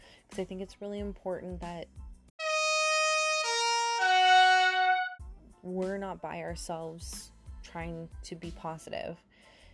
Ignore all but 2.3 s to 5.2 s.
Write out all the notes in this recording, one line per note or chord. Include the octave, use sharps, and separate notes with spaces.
D#5
A#4
F#4 F#5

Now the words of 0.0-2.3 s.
Because I think it's really important that